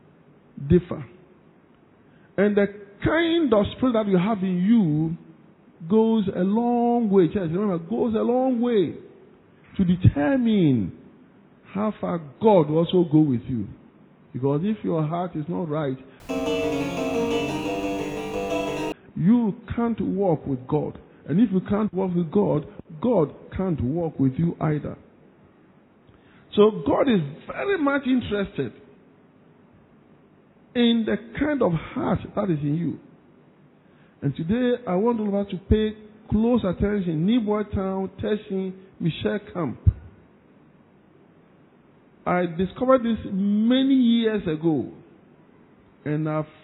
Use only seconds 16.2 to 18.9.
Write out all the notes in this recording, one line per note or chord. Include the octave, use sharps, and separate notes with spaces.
F#2 C4
F#2 D4
C#3
C#4
F3
F#2 C4
F#2 A#3
C#3 D4
G3 D#4
G2
G2
D3
G3
G2
G2 E4
D3
D#4